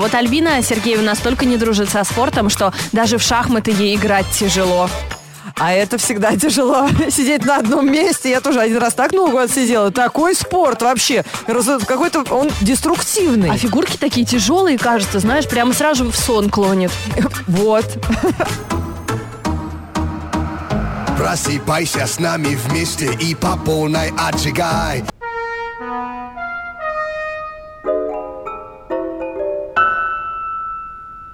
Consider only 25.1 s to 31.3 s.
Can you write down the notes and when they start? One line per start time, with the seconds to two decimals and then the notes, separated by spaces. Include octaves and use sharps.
25.21 A#4
25.81 B3
26.36 F5
26.79 D#5
27.84 D4 F#4 A4 C5 D#5
28.09 F#5 G#5 B5
28.46 G#4 A5 E6
28.90 E4 F#4 C5 E5 A#5 C#6
29.20 C5 A5
29.36 G4 D5
29.76 E6 F#6